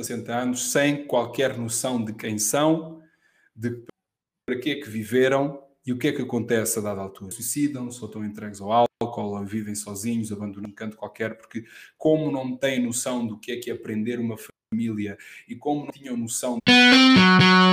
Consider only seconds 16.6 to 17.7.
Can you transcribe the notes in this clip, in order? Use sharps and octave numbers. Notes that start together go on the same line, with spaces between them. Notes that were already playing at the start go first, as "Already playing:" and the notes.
B3
C4
F#3
F#3